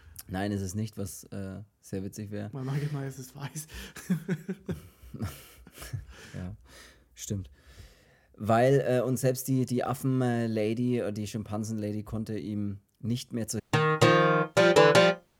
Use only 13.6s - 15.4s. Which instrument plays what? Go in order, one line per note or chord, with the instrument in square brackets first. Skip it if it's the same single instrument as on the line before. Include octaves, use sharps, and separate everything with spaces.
[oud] D#3
D#3 F3
F3 G3
D3 E3
F3 G3